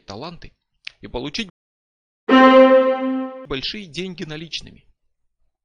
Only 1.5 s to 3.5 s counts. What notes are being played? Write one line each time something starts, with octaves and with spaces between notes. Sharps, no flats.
C4